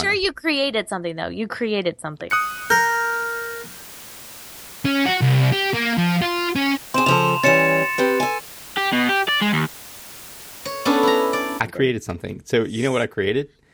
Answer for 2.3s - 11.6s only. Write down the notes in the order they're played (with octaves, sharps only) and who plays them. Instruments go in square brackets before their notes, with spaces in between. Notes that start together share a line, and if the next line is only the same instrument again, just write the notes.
[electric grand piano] D#6 F#6 C#7
[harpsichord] A#4 [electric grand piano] G6
[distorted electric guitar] C#4
F#4
C2
G4
A#3
F3
F4
C#4
[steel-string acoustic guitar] C4 G#4 [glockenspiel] C6 E7
[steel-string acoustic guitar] C#3 F3 A4 [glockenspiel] F7
[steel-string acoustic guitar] E3 G3 C#4 [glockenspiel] A6 C#7 E7
[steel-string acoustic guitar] C4 G4 B4
A4 G#5
[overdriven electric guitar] G4
B2
G4
D5
G#3
D#2
[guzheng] C#5
B3 C#4 D4 A4
E4 A#5
D5